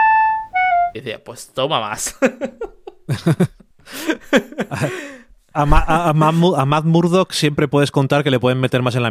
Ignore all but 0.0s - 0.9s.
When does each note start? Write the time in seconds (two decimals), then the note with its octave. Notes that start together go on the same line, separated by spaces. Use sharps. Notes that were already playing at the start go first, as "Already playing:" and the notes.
Already playing: A5
0.55 F#5
0.71 F5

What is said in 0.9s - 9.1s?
decía, pues toma más. a, a, Matt Murdock siempre puedes contar que le pueden meter más en la